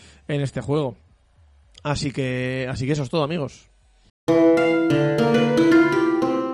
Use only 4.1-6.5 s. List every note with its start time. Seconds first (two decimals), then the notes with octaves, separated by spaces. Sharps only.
4.28 E3
4.57 F5
4.90 D3
5.18 A#3
5.34 B4
5.57 E4
5.71 F4
5.92 G4
6.22 C4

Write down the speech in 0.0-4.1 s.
en este juego. Así que, así que eso es todo, amigos.